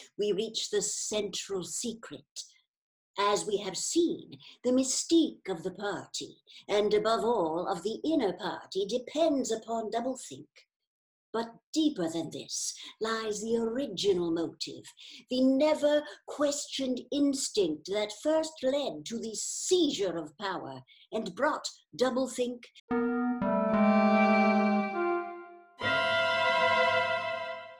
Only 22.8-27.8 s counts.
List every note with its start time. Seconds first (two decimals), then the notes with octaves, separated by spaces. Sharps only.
22.91 B3 A#4
23.42 G3 A3
23.73 G#3 G4
24.94 F4
25.80 C5 E5 F5 B5 C6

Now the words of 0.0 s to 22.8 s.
we reach the central secret. As we have seen, the mystique of the party, and above all of the inner party, depends upon doublethink. But deeper than this lies the original motive, the never questioned instinct that first led to the seizure of power and brought doublethink,